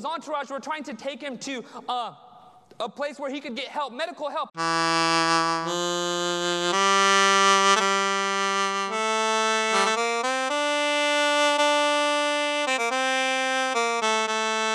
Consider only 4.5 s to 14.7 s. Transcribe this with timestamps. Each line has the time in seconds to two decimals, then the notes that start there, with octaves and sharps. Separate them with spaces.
4.57 E3
5.64 F3
6.73 G3
7.76 A3
7.80 G3
8.88 A3
9.73 G3
9.85 A3
9.96 A#3
10.23 C4
10.50 D4
11.58 D4
12.67 C4
12.78 A#3
12.91 C4
13.74 A#3
14.02 A3
14.27 A3